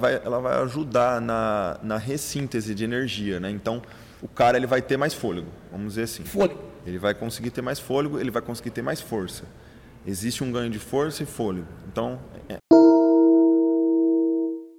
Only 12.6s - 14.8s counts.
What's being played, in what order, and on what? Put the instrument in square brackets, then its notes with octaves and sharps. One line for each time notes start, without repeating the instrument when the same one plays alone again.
[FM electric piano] E4 A#4